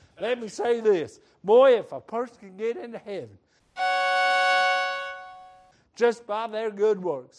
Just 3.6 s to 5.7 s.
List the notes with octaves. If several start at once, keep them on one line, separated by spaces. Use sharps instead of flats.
C#5 F#5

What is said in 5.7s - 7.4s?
just by their good works.